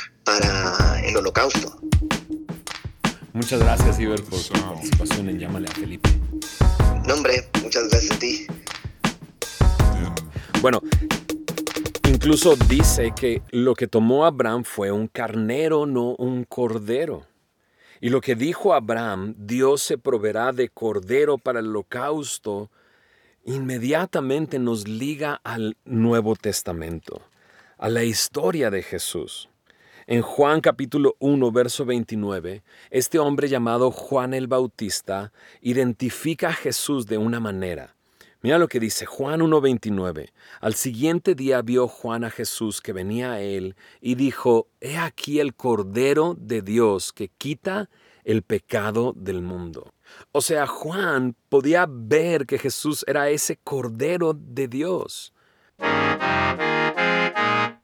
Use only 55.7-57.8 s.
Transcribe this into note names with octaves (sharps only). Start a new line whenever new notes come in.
G2 D#3 A#3 C#4 G#4
F2 C3 G3 C4 D#4
D#3 A#3 F4 G#4
F3 G#3 C4 F4 G#4
A#2 G#3 D#4 G#4